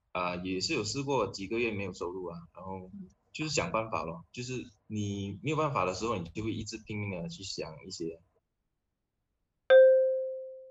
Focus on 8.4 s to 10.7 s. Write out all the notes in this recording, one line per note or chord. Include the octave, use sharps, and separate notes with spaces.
C5